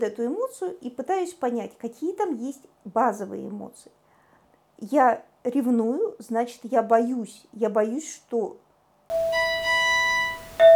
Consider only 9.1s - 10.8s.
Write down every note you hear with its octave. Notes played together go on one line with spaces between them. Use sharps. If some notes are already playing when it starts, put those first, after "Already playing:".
Already playing: E5
B5
B5
E5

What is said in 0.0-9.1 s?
эту эмоцию и пытаюсь понять, какие там есть базовые эмоции. Я ревную, значит, я боюсь. Я боюсь, что